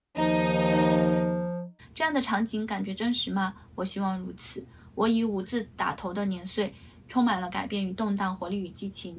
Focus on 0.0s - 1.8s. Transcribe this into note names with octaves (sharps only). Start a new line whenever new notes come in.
D#2 F3 D#4